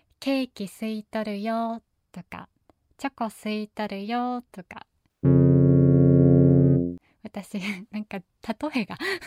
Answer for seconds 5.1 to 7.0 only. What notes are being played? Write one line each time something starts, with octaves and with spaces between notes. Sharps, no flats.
F2 C#3